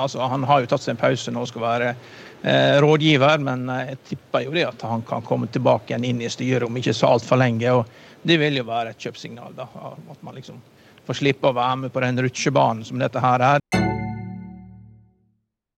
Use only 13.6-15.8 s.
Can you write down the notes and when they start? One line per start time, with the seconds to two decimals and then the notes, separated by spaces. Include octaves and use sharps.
13.72 C#2 A2 F#3 F#5 A5 C7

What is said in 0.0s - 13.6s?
Altså Han har jo tatt seg en pause nå og skal være eh, rådgiver, men eh, jeg tipper jo det at han kan komme tilbake igjen inn i styret om ikke så altfor lenge. og Det vil jo være et kjøpsignal. da, At man liksom får slippe å være med på den rutsjebanen som dette her er.